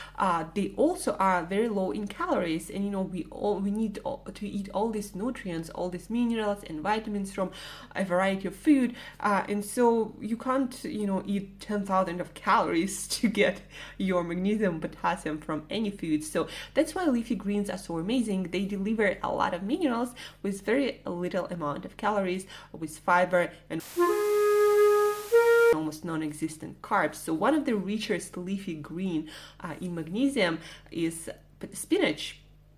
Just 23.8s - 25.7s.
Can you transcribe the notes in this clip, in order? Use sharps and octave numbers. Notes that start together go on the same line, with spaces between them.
F4
G#4
A#4